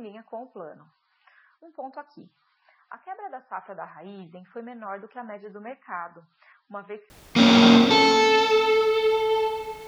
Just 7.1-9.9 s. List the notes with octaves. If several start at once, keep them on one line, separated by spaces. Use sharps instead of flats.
A#3 C4 C#4
A4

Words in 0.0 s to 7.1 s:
linha com o plano. Um ponto aqui. A quebra da safra da Raizen foi menor do que a média do mercado, uma vez que